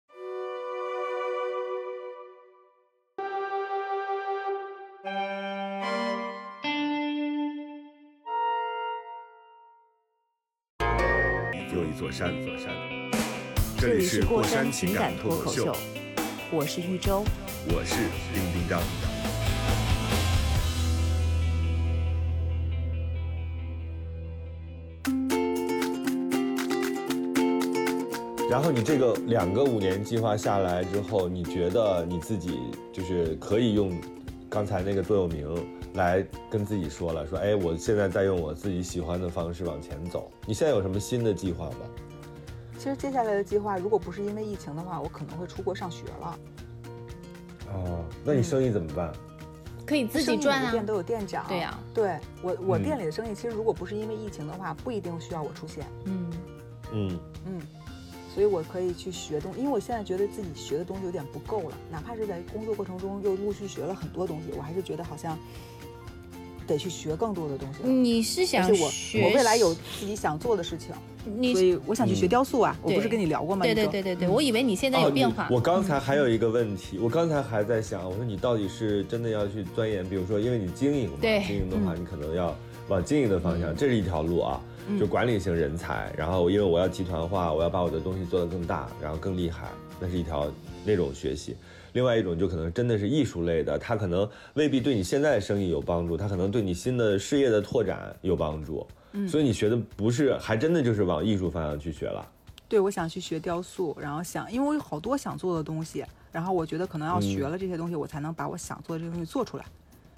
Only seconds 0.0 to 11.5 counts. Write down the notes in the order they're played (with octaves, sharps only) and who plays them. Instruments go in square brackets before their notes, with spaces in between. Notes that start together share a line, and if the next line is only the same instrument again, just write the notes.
[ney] F#4 [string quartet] B4 D5
[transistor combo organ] G4
[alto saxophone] G3 [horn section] G5
[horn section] A#3 D5 [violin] B5 C6
[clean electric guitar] D4
[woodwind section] A4 B4 F5 A#5
[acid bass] A1 [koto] A#2 [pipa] G#4 [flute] C6
[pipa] C4 F#4 D5 [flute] A#6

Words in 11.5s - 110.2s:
又一座山。这里是过山情感脱口秀，我是玉州，我是丁丁张。然后你这个两个五年计划下来之后，你觉得你自己就是可以用刚才那个座右铭来跟自己说了，说哎，我现在在用我自己喜欢的方式往前走。你现在有什么新的计划吗？其实接下来的计划，如果不是因为疫情的话，我可能会出国上学了。哦，那你生意怎么办？可以自己赚啊。店都有店长。对呀，对我我店里的生意，其实如果不是因为疫情的话，不一定需要我出现。嗯嗯嗯。所以我可以去学东，因为我现在觉得自己学的东西有点不够了，哪怕是在工作过程中又陆续学了很多东西，我还是觉得好像得去学更多的东西。你是想我我未来有自己想做的事情，所以我想去学雕塑啊。我不是跟你聊过吗？对对对对对，我以为你现在有变化。我刚才还有一个问题，我刚才还在想，我说你到底是真的要去钻研，比如说因为你经营嘛，经营的话你可能要往经营的方向，这是一条路啊。就管理型人才，然后因为我要集团化，我要把我的东西做得更大，然后更厉害，那是一条那种学习。另外一种就可能真的是艺术类的，它可能未必对你现在的生意有帮助，它可能对你新的事业的拓展有帮助。嗯，所以你学的不是，还真的就是往艺术方向去学了。对，我想去学雕塑，然后想，因为我有好多想做的东西，然后我觉得可能要学了这些东西，我才能把我想做的这些东西做出来。